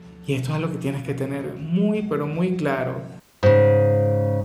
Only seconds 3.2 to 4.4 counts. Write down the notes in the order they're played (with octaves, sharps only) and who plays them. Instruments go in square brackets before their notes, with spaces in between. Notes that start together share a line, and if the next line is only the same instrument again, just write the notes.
[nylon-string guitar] G#2 C#3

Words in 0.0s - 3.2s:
Y esto es lo que tienes que tener muy, pero muy claro,